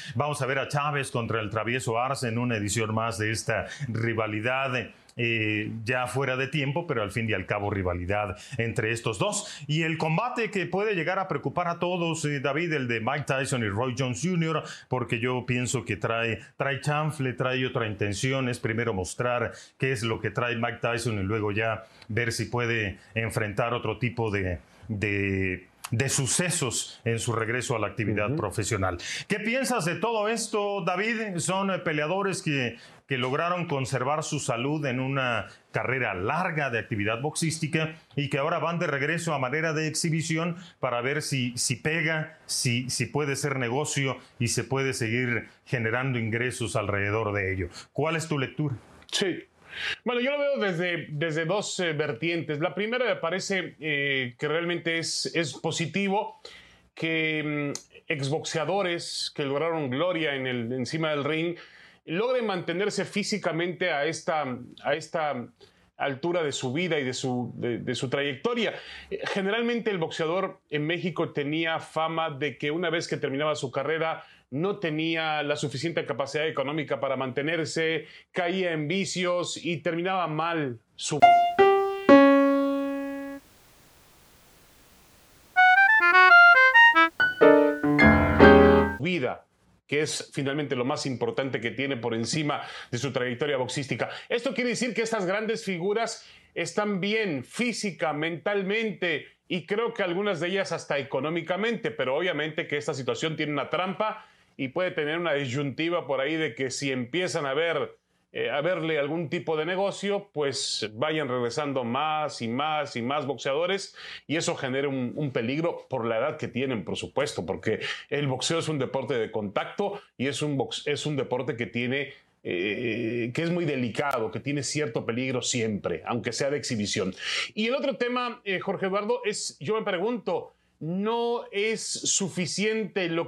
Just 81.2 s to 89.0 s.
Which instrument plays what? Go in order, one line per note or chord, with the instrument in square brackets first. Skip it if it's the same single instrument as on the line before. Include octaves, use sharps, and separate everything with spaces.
[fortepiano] F5
G4
C#4
[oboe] F#5
G5
A5
F4
F#4
F5
C5
A#5
E4
[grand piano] F#6
D4 A4 A#4 D#5
D3
F1 D2 G#6 C7
E2 G#3 C#4 G4 G6